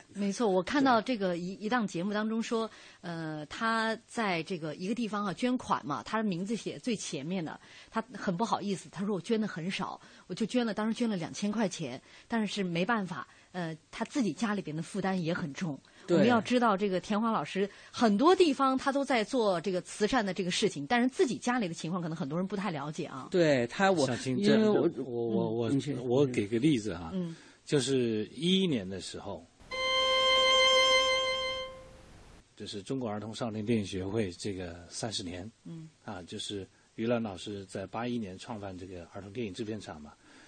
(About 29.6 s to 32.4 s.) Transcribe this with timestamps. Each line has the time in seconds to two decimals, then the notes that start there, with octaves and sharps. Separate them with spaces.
29.77 C5 C6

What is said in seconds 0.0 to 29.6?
没错，我看到这个一一档节目当中说，呃，他在这个一个地方啊捐款嘛，他的名字写最前面的，他很不好意思，他说我捐的很少，我就捐了，当时捐了两千块钱，但是没办法，呃，他自己家里边的负担也很重。我对。们要知道，这个田华老师很多地方他都在做这个慈善的这个事情，但是自己家里的情况可能很多人不太了解啊。对他，我因为我我我我嗯我给个例子哈，嗯。就是一一年的时候，